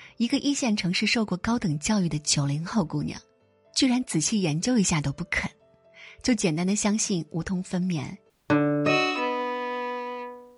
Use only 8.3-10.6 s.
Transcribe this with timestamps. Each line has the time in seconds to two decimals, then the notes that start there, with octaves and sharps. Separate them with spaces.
8.50 D3
8.86 F#4 D#5 E6
9.19 B3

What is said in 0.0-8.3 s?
一个一线城市受过高等教育的九零后姑娘，居然仔细研究一下都不肯，就简单的相信无痛分娩